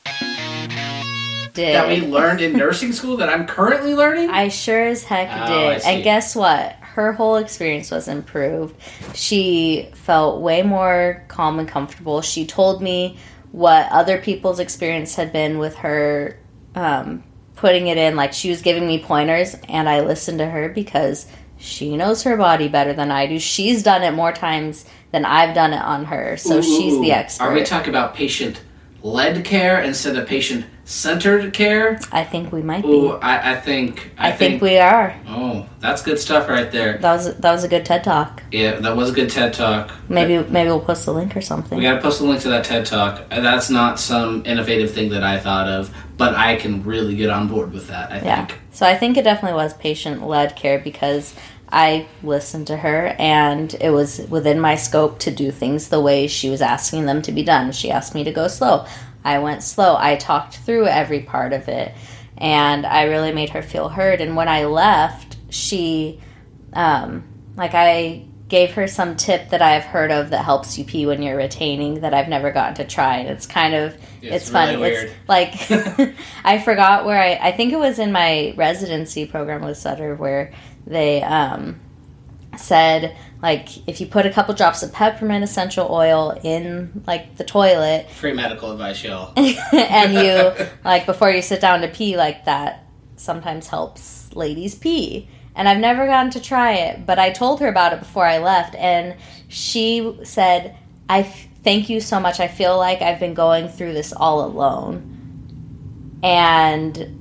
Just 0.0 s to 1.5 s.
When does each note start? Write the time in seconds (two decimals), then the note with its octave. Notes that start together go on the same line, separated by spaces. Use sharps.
0.07 C#3 G#5
0.21 B3 C#4 F4
0.38 A#2 D#3
0.77 C#3
1.02 C#5